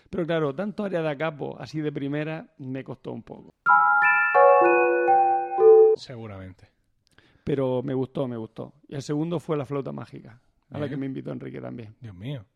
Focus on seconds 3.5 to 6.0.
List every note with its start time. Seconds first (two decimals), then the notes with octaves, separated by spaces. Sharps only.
3.66 G#5 B5 E6 F6
4.02 A6 D7 E7
4.34 B4 C#5 F#5 G#5 C#6
4.61 F4 B4 F#6 D#7
5.08 G5
5.58 F#4 A4